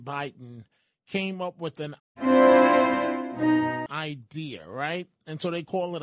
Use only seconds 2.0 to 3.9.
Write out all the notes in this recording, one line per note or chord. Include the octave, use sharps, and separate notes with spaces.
C4 D4 E4 F4 C5
B2 D#4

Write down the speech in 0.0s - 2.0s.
Biden came up with an